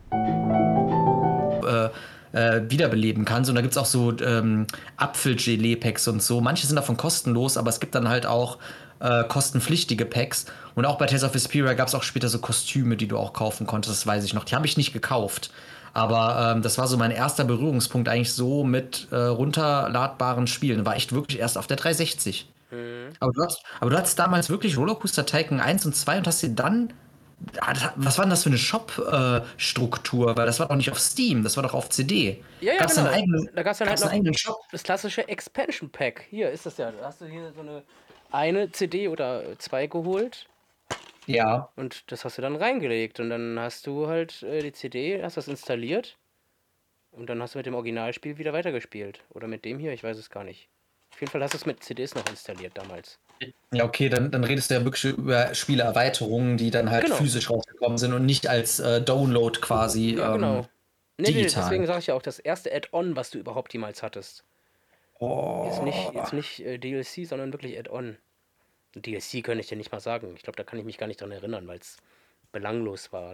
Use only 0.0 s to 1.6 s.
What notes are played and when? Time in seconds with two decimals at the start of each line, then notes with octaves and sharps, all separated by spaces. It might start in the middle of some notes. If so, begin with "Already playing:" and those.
0.12 A2 F#5
0.28 E3
0.43 A2
0.50 E5
0.54 F#5
0.59 E3
0.76 C3 G5
0.90 E3 A5
1.06 C3 G5
1.23 E3 F#5
1.38 A2 D5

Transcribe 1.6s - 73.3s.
Äh, äh, wiederbeleben kannst. Und da gibt es auch so ähm, Apfelgelee-Packs und so. Manche sind davon kostenlos, aber es gibt dann halt auch äh, kostenpflichtige Packs. Und auch bei Tales of Vesperia gab es auch später so Kostüme, die du auch kaufen konntest, das weiß ich noch. Die habe ich nicht gekauft. Aber ähm, das war so mein erster Berührungspunkt eigentlich so mit äh, runterladbaren Spielen. War echt wirklich erst auf der 360. Aber, du hast, aber du hattest damals wirklich Rollercoaster Tycoon 1 und 2 und hast dir dann. Ah, Was war denn das für eine Shop-Struktur? Weil das war doch nicht auf Steam, das war doch auf CD. Ja, ja, Gab's genau. einen eigenen, Da gab's dann halt einen noch- eigenen Shop. Das klassische Expansion Pack. Hier ist das ja. Da hast du hier so eine, eine CD oder zwei geholt. Ja. Und das hast du dann reingelegt. Und dann hast du halt äh, die CD, hast das installiert. Und dann hast du mit dem Originalspiel wieder weitergespielt. Oder mit dem hier, ich weiß es gar nicht. Auf jeden Fall hast du es mit CDs noch installiert damals. Ja, okay, dann, dann redest du ja wirklich über Spieleerweiterungen, die dann halt Genau. physisch rausgekommen sind und nicht als äh, Download quasi. Ja, genau. Ähm, Nee, nee, digital. deswegen sage ich ja auch, das erste Add-on, was du überhaupt jemals hattest. oh, Ist nicht, ist nicht äh, DLC, sondern wirklich Add-on. DLC könnte ich dir nicht mal sagen. Ich glaube, da kann ich mich gar nicht dran erinnern, weil es belanglos war.